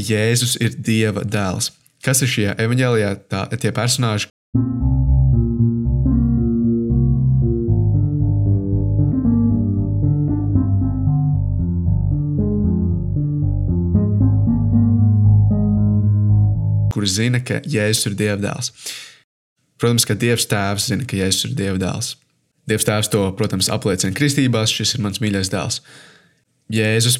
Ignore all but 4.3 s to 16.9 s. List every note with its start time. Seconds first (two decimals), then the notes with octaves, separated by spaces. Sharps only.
4.55 A#2 C4
4.81 C2
5.07 C2
5.33 A#2
5.59 A#2
5.85 C2
6.06 C4
6.11 C2 A#3
6.37 A#2
6.63 A#2
6.90 C2
7.16 C2
7.42 A#2
7.68 G#1
7.94 D3
8.20 G#1
8.46 G2
8.72 G#1
8.99 D3
9.13 C4
9.24 G#1 A#3
9.50 G2
9.77 G#1
10.03 D3
10.29 G#1 D4
10.55 G2 C4
10.81 G1 C4
11.07 D3
11.33 G1
11.59 F2
11.86 G1
12.11 D3
12.38 G1 G#3
12.64 F2
12.90 G1
13.16 D3
13.42 G1
13.68 F2
13.94 G#2 G#3
14.20 G#1 C4
14.47 G#1 A#3
14.72 G#2 A#3
14.98 G#2
15.25 G#1
15.51 G#1 G#3
15.77 G#2
16.03 G#2
16.29 G#1
16.55 G#1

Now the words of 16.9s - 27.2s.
kuri zina, ka Jēzus ir Dieva dēls? Protams, ka Dievs Tēvs zina, ka Jēzus ir Dieva dēls. Dievs Tēvs to, protams, apliecina kristībās, šis ir mans mīļais dēls. Jēzus,